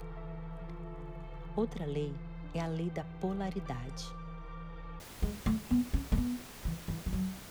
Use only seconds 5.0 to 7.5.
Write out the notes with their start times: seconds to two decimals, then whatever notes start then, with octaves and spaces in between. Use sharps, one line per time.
5.22 G#3
5.46 A3
5.71 B3
5.93 C#4
6.12 A3
6.17 B3
6.65 E3
6.88 E3
7.06 E3
7.13 F#3